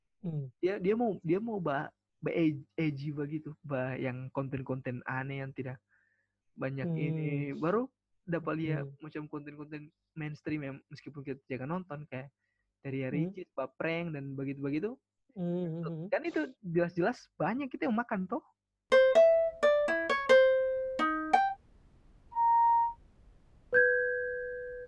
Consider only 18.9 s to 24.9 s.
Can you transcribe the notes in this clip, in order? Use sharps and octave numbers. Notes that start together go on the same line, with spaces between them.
C5
E5
D5
E4
C#5
C5
D#4
G5
A#5
B4 G6 G#6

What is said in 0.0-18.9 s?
Hmm. dia dia mau dia mau bah bah edgy begitu bah yang konten-konten aneh yang tidak banyak Hmm. ini baru dapat lihat Hmm. macam konten-konten mainstream yang meskipun kita jangan nonton kayak dari Hmm. Ricis, Pak Prank dan begitu-begitu Hmm, hmm, hmm. kan itu jelas-jelas banyak kita yang makan toh